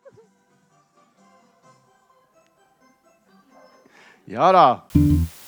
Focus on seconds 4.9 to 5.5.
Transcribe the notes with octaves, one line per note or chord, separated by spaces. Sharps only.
E2 D3 D4
E2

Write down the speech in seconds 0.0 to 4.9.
Ja da.